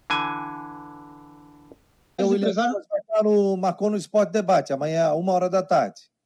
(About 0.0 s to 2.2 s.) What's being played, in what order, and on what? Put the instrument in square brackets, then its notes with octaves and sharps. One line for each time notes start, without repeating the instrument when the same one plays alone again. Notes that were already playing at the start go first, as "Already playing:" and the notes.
[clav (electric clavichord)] D3 E3 G#5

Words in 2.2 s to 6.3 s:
Aliás, o empresário... marcou no Esporte Debate, amanhã, uma hora da tarde.